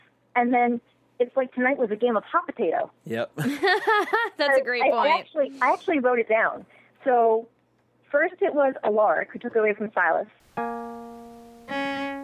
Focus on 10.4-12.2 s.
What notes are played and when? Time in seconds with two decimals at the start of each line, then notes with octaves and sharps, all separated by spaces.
10.57 A#3 G#5
11.70 C#4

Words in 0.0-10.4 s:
and then it's like tonight was a game of hot potato. Yep. That's a great I, point. I actually, I actually wrote it down. So first it was Alaric who took it away from Silas.